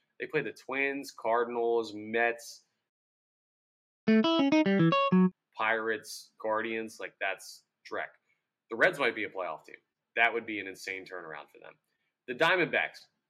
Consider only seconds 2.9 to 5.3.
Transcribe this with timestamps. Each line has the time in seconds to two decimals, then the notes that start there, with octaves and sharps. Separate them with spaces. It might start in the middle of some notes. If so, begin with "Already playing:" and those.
4.08 A3
4.24 E4
4.39 C#4
4.52 D#4
4.66 G3
4.79 E3
4.92 C#5
5.12 F#3